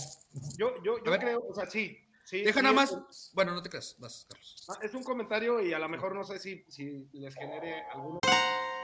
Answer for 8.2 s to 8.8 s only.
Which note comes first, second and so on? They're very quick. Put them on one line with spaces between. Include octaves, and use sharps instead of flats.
C5 F#5 A#5